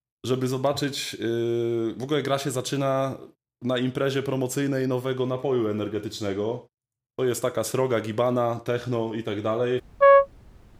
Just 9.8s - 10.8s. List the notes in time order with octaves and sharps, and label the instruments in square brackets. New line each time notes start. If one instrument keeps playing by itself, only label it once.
[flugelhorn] C#5